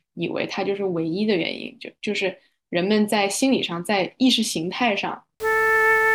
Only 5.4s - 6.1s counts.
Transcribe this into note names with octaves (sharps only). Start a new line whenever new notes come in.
A4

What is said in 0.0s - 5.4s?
以为它就是唯一的原因，就就是人们在心理上，在意识形态上。